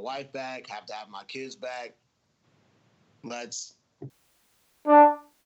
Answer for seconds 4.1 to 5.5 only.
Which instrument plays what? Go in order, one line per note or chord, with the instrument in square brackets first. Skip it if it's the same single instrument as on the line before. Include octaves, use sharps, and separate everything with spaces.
[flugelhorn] D4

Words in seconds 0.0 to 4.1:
wife back. I have to have my kids back. Let's